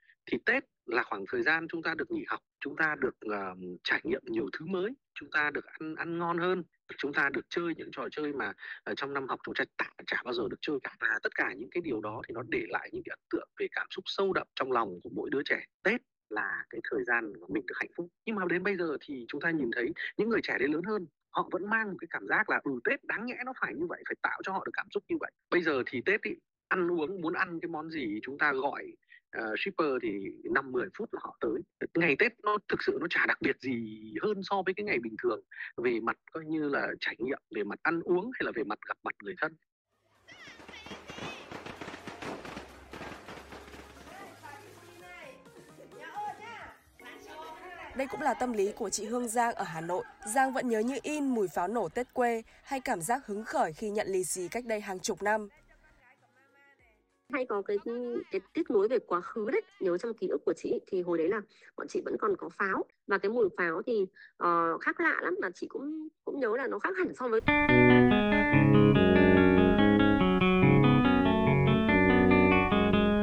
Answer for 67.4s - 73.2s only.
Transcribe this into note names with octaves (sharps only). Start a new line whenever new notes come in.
D4
B2 D4
B3
G#3
D4
G#2 C#3
G#3
F#2 G#3
D4
C#4
G#3
G#2 C#4
C#4
F#3
F#3
G#2 C#3
B3
F#2 C#4
A3
C#3
A3
F#2 D4
B3
D4
F#4
F#2 G#3
G#3